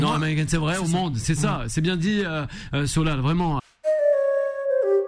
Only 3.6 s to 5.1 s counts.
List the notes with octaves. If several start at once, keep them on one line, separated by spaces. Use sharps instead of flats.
D#5
D5
C#5
C5
G4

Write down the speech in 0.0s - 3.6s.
Non, américaine, c'est vrai, au monde, c'est ça, c'est bien dit, euh, Solal, vraiment.